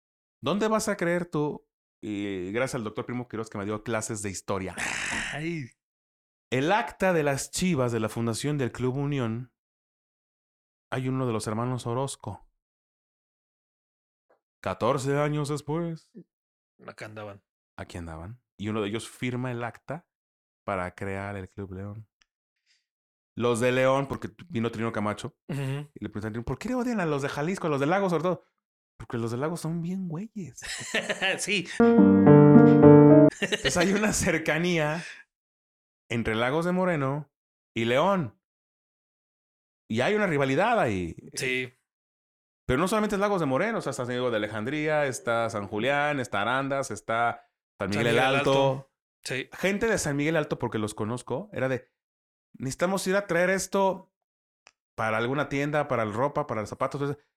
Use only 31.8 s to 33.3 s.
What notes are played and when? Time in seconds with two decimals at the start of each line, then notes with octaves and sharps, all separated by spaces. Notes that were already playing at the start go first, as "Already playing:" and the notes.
Already playing: A#3
31.98 G2
32.26 D3
32.55 A#3
32.83 D3
33.10 D#4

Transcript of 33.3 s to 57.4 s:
Entonces hay una cercanía entre Lagos de Moreno y León. Y hay una rivalidad ahí. Sí. Pero no solamente es Lagos de Moreno, o sea, está San Diego de Alejandría, está San Julián, está Arandas, está San Miguel, el Alto. Sí. Gente de San Miguel Alto, porque los conozco, era de, necesitamos ir a traer esto para alguna tienda, para la ropa, para los zapatos.